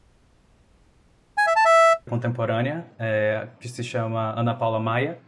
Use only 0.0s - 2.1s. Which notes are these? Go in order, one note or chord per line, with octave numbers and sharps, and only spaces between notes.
G#5
E5
A5
E5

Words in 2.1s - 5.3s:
contemporânea, é, que se chama Ana Paula Maia.